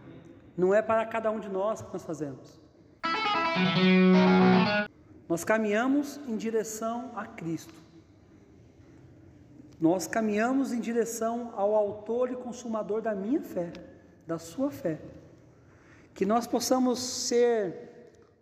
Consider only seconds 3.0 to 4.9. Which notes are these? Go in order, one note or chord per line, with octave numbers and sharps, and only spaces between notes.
E4
A4
G#4
E4
E4
F#3
E3
F#3
D#4
C#4
B3
A3
G#3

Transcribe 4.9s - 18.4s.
Nós caminhamos em direção a Cristo. Nós caminhamos em direção ao autor e consumador da minha fé, da sua fé. Que nós possamos ser